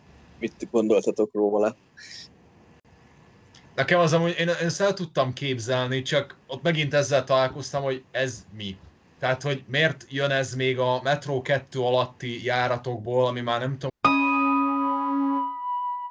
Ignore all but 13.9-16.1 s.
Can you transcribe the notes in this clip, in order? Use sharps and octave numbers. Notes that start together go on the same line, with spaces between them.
C#4 B5 D#6